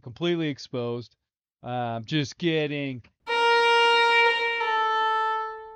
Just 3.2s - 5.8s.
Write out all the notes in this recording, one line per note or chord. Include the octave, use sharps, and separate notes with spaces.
A#4
A#4
A4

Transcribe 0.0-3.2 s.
completely exposed, uh, just getting